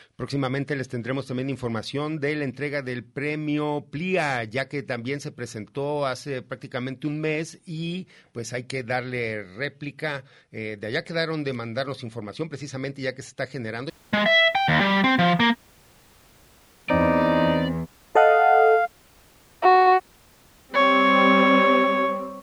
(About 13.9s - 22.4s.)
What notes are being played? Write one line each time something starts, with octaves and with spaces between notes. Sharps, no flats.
G#3
E5
G5
D#2
G3
C4
F3
A#3
E2 C4 D#4 D5
A4 D#5 F5 F#5
F#4
G3 C4 C#5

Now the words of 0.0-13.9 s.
Próximamente les tendremos también información de la entrega del premio PLIA, ya que también se presentó hace prácticamente un mes y pues hay que darle réplica. Eh, de allá quedaron de mandarnos información precisamente ya que se está generando,